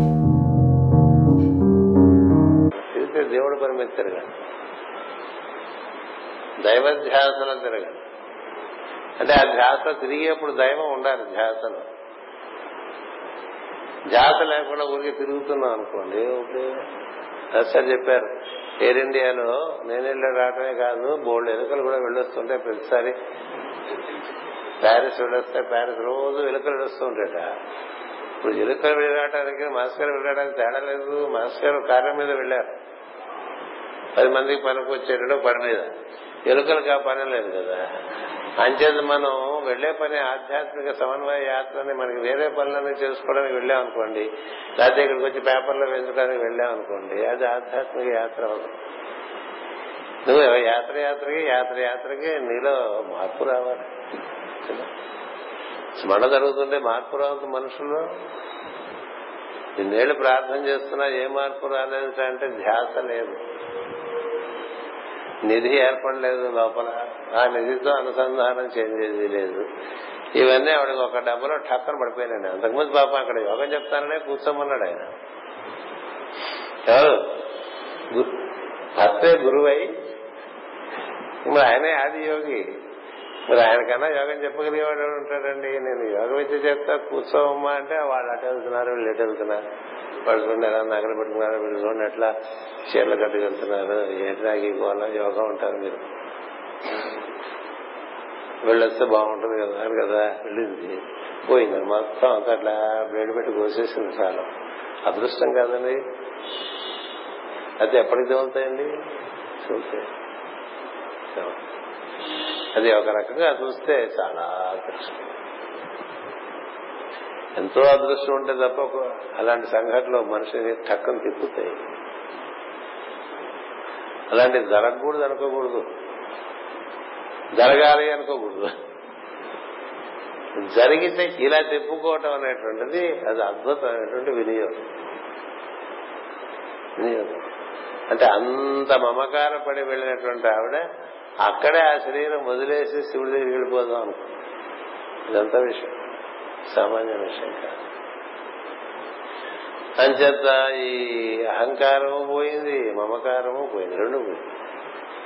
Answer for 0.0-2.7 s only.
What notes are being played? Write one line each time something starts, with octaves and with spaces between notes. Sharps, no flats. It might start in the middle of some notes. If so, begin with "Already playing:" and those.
Already playing: D#2
F1
F1
D#2
F#2
G3
F#2
D#3